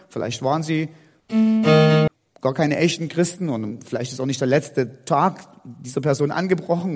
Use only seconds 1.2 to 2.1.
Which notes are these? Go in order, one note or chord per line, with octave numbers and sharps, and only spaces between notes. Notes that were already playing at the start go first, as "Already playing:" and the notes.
A3
D#3 D#4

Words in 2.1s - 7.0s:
gar keine echten Christen und vielleicht ist auch nicht der letzte Tag dieser Person angebrochen